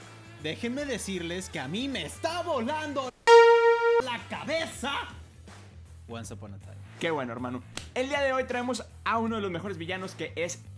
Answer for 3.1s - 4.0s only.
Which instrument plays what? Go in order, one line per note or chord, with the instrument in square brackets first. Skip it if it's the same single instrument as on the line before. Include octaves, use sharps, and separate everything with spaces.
[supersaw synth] A#4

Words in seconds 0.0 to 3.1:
Déjenme decirles que a mí me está volando